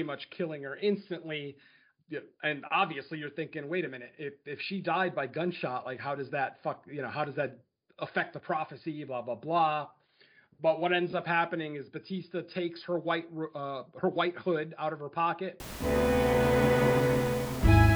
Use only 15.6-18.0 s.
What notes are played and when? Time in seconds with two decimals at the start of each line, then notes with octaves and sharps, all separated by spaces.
15.81 D2 C3 B3 B4
17.63 G#1 D#2 E4 G#5